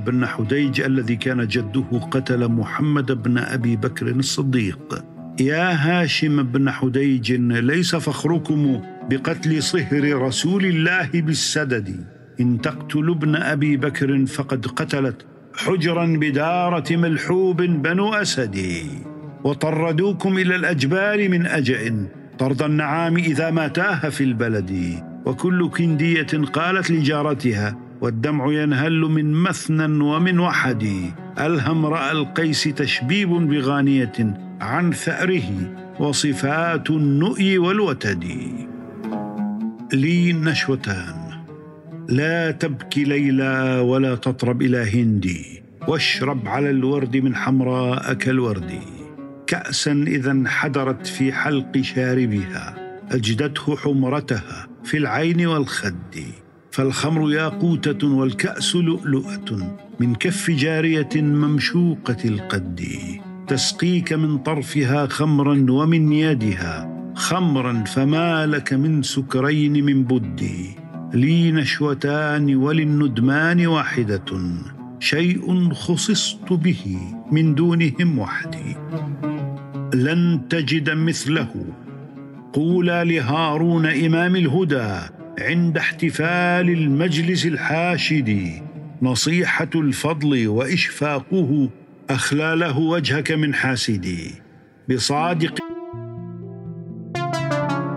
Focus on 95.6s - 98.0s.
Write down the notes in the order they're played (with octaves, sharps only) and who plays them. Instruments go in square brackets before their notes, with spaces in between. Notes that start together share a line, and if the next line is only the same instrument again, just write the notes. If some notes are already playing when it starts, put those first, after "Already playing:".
Already playing: [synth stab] E4
[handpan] F4
A#2
F3
G4
E3
A3
[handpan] C#3 [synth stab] F4
[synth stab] E4
[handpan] C#3
[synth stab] D4
[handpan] F3
[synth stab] C#4